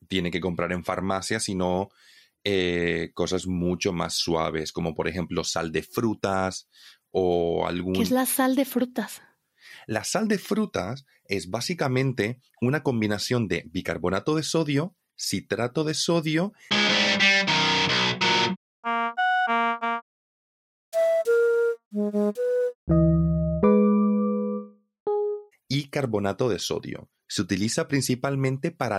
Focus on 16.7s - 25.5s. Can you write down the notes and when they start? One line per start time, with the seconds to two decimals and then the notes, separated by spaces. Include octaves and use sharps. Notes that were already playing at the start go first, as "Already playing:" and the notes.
16.72 C#2 G#3
16.89 G#2 G3
17.20 G3
17.48 F#2 D#3
17.89 B1
18.22 A#2 F#3
18.85 A#3
19.18 F#5
19.47 A#3
19.82 A#3
20.94 E5
21.26 A#4
21.93 G#3
22.12 G#3
22.37 B4
22.88 D2 E3 D#5
23.63 G#3 B4 D6
25.07 G#4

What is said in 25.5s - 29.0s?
y carbonato de sodio. Se utiliza principalmente para